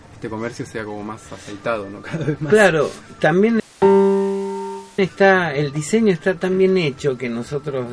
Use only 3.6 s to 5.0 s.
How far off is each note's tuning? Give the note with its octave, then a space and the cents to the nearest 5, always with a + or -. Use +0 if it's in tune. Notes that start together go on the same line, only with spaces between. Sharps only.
G3 +0 A#5 -35